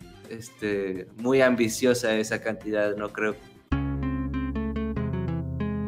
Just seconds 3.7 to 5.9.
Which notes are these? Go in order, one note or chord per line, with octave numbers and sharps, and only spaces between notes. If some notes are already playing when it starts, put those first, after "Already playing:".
C#2 C#3 C#4
C4
C4
A3
A3
E2 C3 G#3
F#3
E3
G#3